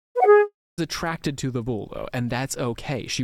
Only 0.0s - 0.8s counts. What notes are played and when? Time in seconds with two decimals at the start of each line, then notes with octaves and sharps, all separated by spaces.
0.15 B4
0.20 F#5
0.26 G#4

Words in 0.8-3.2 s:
attracted to the bull, though, and that's okay. She